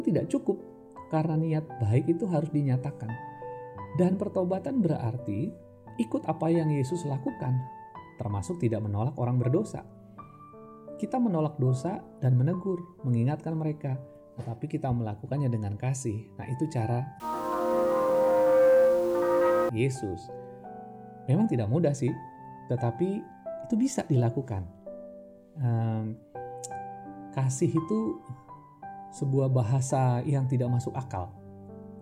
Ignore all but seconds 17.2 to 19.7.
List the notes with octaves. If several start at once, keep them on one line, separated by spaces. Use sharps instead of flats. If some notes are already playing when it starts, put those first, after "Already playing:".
Already playing: A#2 A#3 D#4
F3 C4
A#2 A#3
D#3 G#3
C3 G3
D#3 G#3
C3 A#3
F3 D4
A#2
F3
A#2
D4
F3 D#4
A#2 D#4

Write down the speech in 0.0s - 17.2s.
tidak cukup karena niat baik itu harus dinyatakan. Dan pertobatan berarti ikut apa yang Yesus lakukan, termasuk tidak menolak orang berdosa. Kita menolak dosa dan menegur, mengingatkan mereka, tetapi kita melakukannya dengan kasih. Nah, itu cara